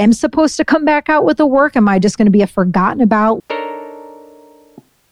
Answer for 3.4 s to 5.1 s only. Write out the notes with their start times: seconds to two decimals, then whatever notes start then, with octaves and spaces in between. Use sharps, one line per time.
3.50 D4 D#4 A4 A#4 C#5 A#5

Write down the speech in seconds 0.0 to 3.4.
am supposed to come back out with the work, am I just going to be a forgotten about